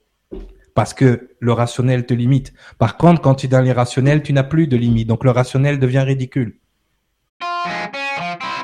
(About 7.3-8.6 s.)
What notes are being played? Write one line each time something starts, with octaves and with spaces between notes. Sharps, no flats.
F4
F2 G#3
C#4
D#3 F3
C4 E4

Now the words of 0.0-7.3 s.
Parce que le rationnel te limite. Par contre, quand tu es dans l'irrationnel, tu n'as plus de limite. Donc le rationnel devient ridicule.